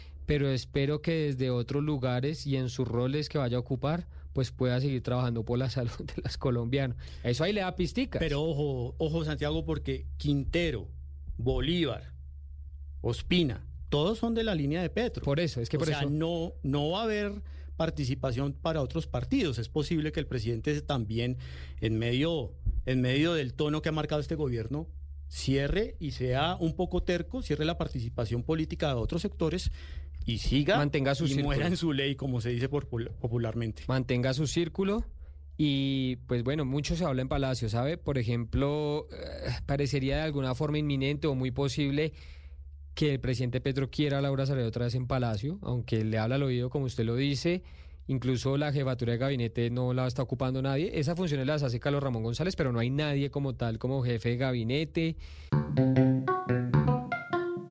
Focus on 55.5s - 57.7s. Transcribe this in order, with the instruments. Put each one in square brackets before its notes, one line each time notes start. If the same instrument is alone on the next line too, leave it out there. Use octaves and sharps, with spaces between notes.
[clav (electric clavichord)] D2
C3
C3
F#4
B2
D2
B3
F5
F4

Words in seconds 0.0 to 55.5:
pero espero que desde otros lugares y en sus roles que vaya a ocupar, pues pueda seguir trabajando por la salud de los colombianos. Eso ahí le da pisticas. Pero ojo, ojo Santiago, porque Quintero, Bolívar, Ospina, todos son de la línea de Petro. Por eso, es que o por sea, eso... no, no va a haber participación para otros partidos. Es posible que el presidente también, en medio, en medio del tono que ha marcado este gobierno, cierre y sea un poco terco, cierre la participación política de otros sectores y siga Mantenga su y círculo. muera en su ley, como se dice popularmente. mantenga su círculo y pues bueno, mucho se habla en Palacio, ¿sabe? Por ejemplo, eh, parecería de alguna forma inminente o muy posible que el presidente Petro quiera a Laura Sarabia otra vez en Palacio, aunque le habla al oído como usted lo dice, incluso la jefatura de gabinete no la está ocupando nadie, esas funciones las hace Carlos Ramón González, pero no hay nadie como tal como jefe de gabinete